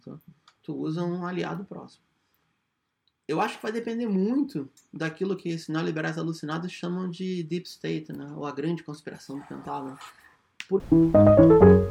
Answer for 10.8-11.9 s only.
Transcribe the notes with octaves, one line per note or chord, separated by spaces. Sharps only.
E3
G#2 D#5
D#5
E3 C#5
A4
F#2 G#4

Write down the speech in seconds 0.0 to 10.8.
Então, tu usa um aliado próximo. Eu acho que vai depender muito daquilo que esses neoliberais alucinados chamam de deep state, né? ou a grande conspiração do Pentágono. Por